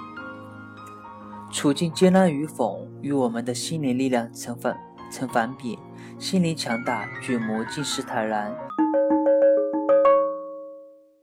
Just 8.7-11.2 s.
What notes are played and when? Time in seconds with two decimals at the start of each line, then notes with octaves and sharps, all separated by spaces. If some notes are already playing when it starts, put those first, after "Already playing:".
Already playing: D#6
8.79 D#4
8.94 C#5
9.10 D#4
9.26 C#5
9.42 C#5
9.57 G#4
9.73 D#4
9.89 C#5 D#6
10.05 C#5 C#6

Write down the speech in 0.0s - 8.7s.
处境艰难与否，与我们的心灵力量成分成反比。心灵强大，举目尽是坦然；